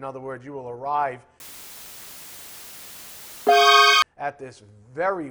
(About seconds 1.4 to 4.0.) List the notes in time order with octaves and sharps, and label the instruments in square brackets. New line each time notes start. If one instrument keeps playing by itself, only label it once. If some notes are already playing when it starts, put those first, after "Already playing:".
[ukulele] G#4 F5 [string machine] C#6 D#6 G6